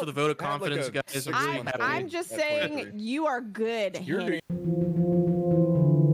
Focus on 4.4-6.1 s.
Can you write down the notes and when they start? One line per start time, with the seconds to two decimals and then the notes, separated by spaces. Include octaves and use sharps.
4.50 F3
4.64 E3
4.81 F3
4.96 F3
5.13 F3
5.27 F3
5.51 E3
5.75 D3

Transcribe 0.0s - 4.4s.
the vote of I had, like, confidence, a guys. six I'm really month. I'm just at saying you are good. You're Hanny,